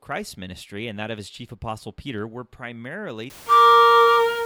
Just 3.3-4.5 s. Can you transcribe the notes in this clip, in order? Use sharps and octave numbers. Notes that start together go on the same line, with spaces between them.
A#4 D6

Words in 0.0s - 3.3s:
Christ's ministry and that of his chief apostle Peter were primarily